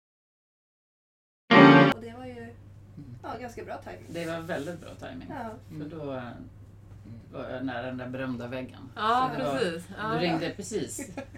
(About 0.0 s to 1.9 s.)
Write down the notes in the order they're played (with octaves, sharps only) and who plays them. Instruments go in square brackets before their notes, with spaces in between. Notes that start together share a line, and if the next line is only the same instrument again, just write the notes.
[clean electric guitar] D3 F3 A#3 [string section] G3 C#4